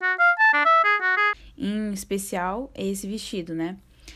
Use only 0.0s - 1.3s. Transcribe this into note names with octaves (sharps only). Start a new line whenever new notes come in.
F#4
F5
A5
D4
E5
G#4
F#4
G#4